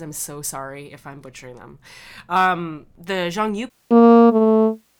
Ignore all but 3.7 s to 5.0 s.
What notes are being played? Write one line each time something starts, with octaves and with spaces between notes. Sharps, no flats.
A#3
A3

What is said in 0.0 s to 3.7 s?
I'm so sorry if I'm butchering them. Um, the Zhangyu